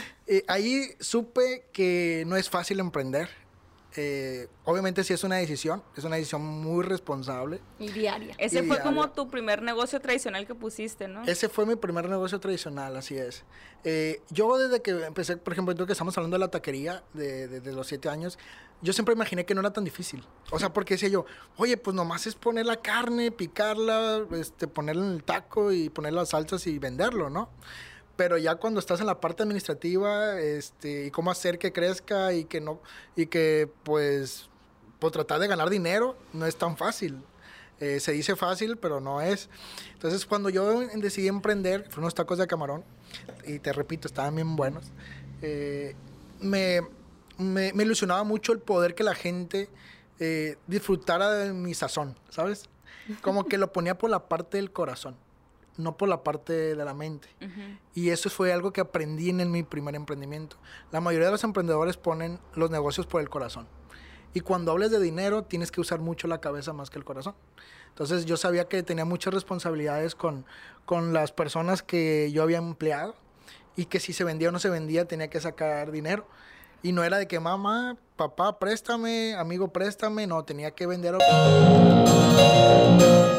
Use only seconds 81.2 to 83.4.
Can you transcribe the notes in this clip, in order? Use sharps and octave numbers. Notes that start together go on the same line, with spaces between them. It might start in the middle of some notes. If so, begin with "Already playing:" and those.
Already playing: C#5 F5
D#3
G#2
A#1
A#1
A#1
D#3 D#5 G#5
D#3
D#5
A#2 C#5 F5
A#2
A#1
A#1
F3 D#5 G#5